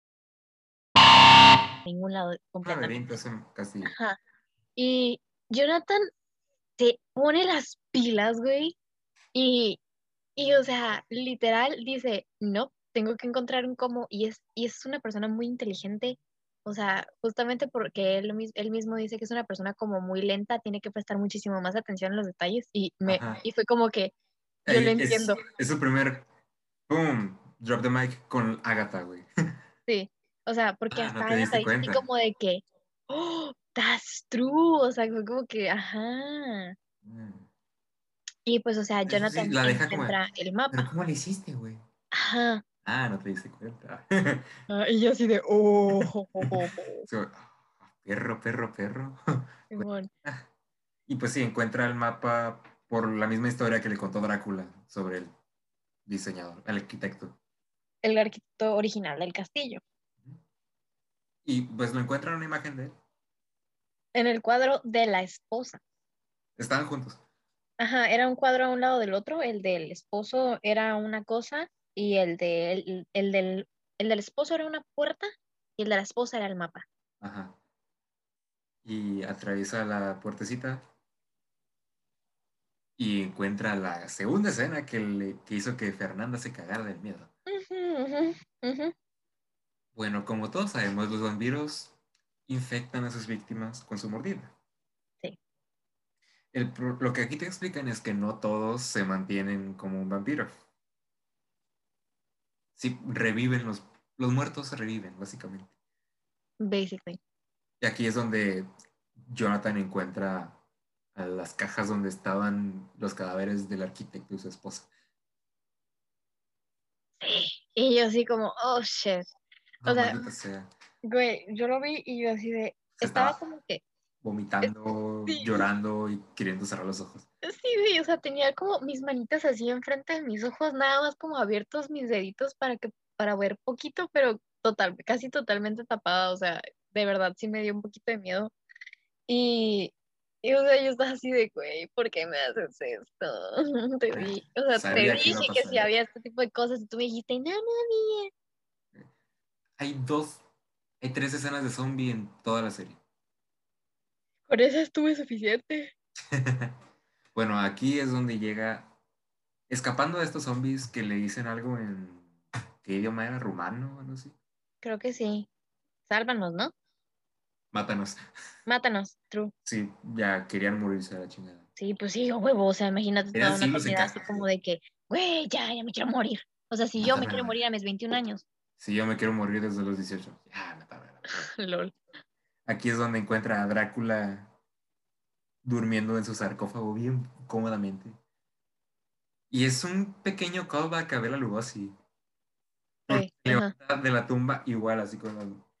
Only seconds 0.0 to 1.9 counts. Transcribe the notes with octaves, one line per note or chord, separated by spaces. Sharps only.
G2 C3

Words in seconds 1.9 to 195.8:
ningún lado completamente. castillo. Ajá. Y Jonathan te pone las pilas, güey, y, y o sea, literal dice, no, tengo que encontrar un cómo, y es, y es una persona muy inteligente, o sea, justamente porque él, él mismo dice que es una persona como muy lenta, tiene que prestar muchísimo más atención a los detalles, y, me, y fue como que yo lo entiendo. Es, su primer, boom, drop the mic con Agatha, güey. Sí, o sea, porque ah, hasta Agatha dice como de que, oh, that's true, o sea, fue como que, ajá. Mm. Y pues, o sea, Jonathan sí, la deja el mapa. ¿Pero cómo le hiciste, güey? Ajá. Ah, no te diste cuenta. Ah, y yo así de, oh. perro, perro, perro. Y pues sí, encuentra el mapa por la misma historia que le contó Drácula sobre el diseñador, el arquitecto. El arquitecto original del castillo. Y pues lo encuentra en una imagen de él. En el cuadro de la esposa. Estaban juntos. Ajá, era un cuadro a un lado del otro. El del esposo era una cosa y el, de, el, del, el del esposo era una puerta y el de la esposa era el mapa. Ajá. Y atraviesa la puertecita y encuentra la segunda escena que, le, hizo que Fernanda se cagara del miedo. Bueno, como todos sabemos, los vampiros infectan a sus víctimas con su mordida. Sí. lo que aquí te explican es que no todos se mantienen como un vampiro. Sí, reviven los, los muertos se reviven, básicamente. Basically. Y aquí es donde Jonathan encuentra a las cajas donde estaban los cadáveres del arquitecto y su esposa. Sí, y yo así como, oh shit. o sea, güey, yo lo vi y yo así de, estaba, como que vomitando, llorando y queriendo cerrar los ojos. Sí, sí, o sea, tenía como mis manitas así enfrente de mis ojos, nada más como abiertos mis deditos para que para ver poquito, pero total, casi totalmente tapada, o sea, de verdad sí me dio un poquito de miedo. Y, y o sea, yo estaba así de, güey, ¿por qué me haces esto? Te vi, o sea, te dije que, si había este tipo de cosas y tú me dijiste, no, no había. Hay dos, hay tres escenas de zombie en toda la serie. Por eso estuve suficiente. bueno, aquí es donde llega, escapando de estos zombies que le dicen algo en, ¿qué idioma era? ¿Rumano o algo así? Creo que sí. Sálvanos, ¿no? Mátanos. Mátanos, true. Sí, ya querían morirse a la chingada. Sí, pues sí, huevo, o sea, imagínate toda una sociedad así como de que, güey, ya, ya me quiero morir. O sea, si yo me quiero morir a mis 21 años. Si yo me quiero morir desde los 18, ya, me Lol. Aquí es donde encuentra a Drácula durmiendo en su sarcófago bien cómodamente. Y es un pequeño callback a Bela Lugosi. Sí, levanta de la tumba igual, así con las,